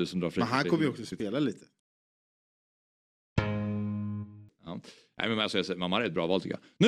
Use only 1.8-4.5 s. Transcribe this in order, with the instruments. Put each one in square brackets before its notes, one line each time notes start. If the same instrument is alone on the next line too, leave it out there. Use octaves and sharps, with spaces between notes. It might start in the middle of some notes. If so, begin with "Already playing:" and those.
[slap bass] G#2 G#3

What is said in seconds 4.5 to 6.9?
Ja. Nej, men alltså, jag säger, Mamma är ett bra val tycker jag.